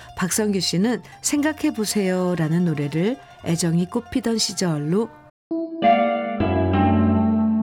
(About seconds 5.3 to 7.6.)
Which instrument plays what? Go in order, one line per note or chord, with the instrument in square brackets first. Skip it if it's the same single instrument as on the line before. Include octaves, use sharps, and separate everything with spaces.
[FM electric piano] E4
[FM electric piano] G#3 A#3 [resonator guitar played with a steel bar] D5 F5 F#5
[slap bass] F#2 [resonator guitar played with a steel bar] E4
[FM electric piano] G3 D4 E6 [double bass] A3 [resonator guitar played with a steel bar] C4